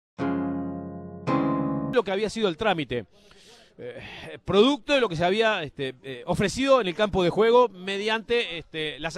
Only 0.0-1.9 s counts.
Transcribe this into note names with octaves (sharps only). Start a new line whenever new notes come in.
F#2 C#3 F3 G#3
D2 C#3 E3 G#3 C4